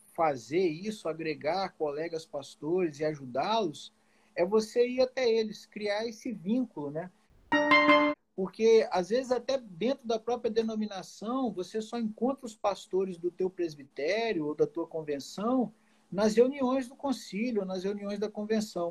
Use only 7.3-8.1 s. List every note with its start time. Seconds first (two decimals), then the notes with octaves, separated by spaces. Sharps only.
7.52 D4 A#5
7.71 D4 C6
7.88 D4 C6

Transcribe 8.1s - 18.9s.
Porque às vezes até dentro da própria denominação, você só encontra os pastores do teu presbitério ou da tua convenção nas reuniões do concílio, nas reuniões da convenção.